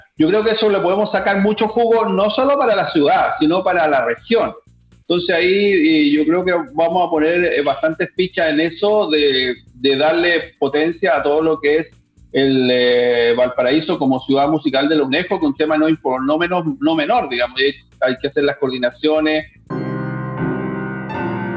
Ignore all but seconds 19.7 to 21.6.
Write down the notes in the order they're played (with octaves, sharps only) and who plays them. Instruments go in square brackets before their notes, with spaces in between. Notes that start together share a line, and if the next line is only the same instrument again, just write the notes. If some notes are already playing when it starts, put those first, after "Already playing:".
Already playing: [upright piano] C2 C3 D#3 F#3 C6
C2 C3 D#3 F#3
A5
C2 A#2 F3 A#5